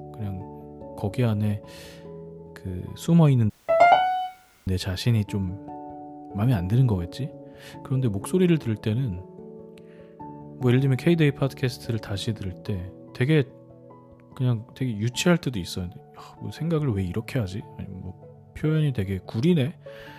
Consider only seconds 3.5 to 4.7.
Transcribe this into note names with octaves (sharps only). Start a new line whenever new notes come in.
E5
F5
F#5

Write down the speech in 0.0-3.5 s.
그냥 거기 안에 그 숨어 있는